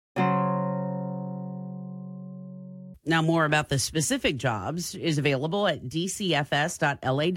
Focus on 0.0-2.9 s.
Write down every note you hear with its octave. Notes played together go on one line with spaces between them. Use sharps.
C#3 F#3 C5